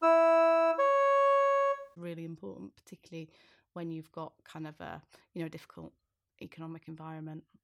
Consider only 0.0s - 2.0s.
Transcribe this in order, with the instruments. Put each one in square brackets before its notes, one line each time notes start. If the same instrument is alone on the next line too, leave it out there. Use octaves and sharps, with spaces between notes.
[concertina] E4 E6
C#5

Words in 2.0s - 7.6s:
really important, particularly when you've got kind of a, you know, difficult economic environment